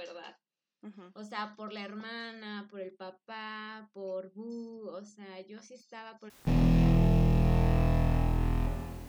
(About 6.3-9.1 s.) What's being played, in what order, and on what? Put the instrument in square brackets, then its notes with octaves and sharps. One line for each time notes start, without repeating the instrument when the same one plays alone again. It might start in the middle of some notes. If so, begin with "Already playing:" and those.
[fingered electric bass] E1 E2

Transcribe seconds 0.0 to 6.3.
verdad. Uh -huh. O sea, por la hermana, por el papá, por Boo, o sea, yo sí estaba por